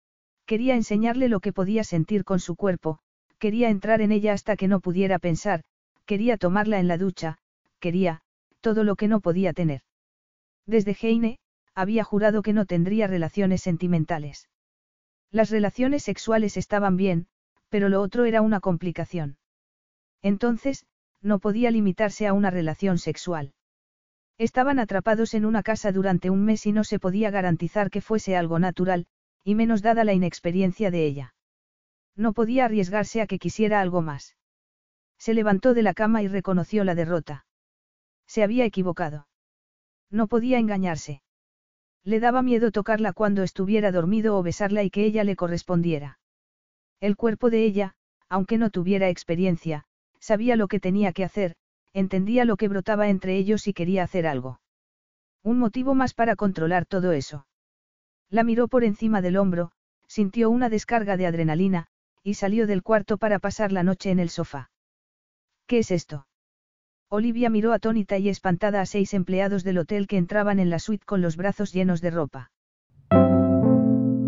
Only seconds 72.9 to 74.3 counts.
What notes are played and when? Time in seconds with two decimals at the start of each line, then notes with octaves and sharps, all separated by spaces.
73.11 G2 F#3 C4 E5
73.61 B2 A3 C4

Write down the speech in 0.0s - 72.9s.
Quería enseñarle lo que podía sentir con su cuerpo, quería entrar en ella hasta que no pudiera pensar, quería tomarla en la ducha, quería, todo lo que no podía tener. Desde Heine, había jurado que no tendría relaciones sentimentales. Las relaciones sexuales estaban bien, pero lo otro era una complicación. Entonces, no podía limitarse a una relación sexual. Estaban atrapados en una casa durante un mes y no se podía garantizar que fuese algo natural, y menos dada la inexperiencia de ella. No podía arriesgarse a que quisiera algo más. Se levantó de la cama y reconoció la derrota. Se había equivocado. No podía engañarse. Le daba miedo tocarla cuando estuviera dormido o besarla y que ella le correspondiera. El cuerpo de ella, aunque no tuviera experiencia, sabía lo que tenía que hacer, entendía lo que brotaba entre ellos y quería hacer algo. Un motivo más para controlar todo eso. La miró por encima del hombro, sintió una descarga de adrenalina, y salió del cuarto para pasar la noche en el sofá. ¿Qué es esto? Olivia miró atónita y espantada a seis empleados del hotel que entraban en la suite con los brazos llenos de ropa.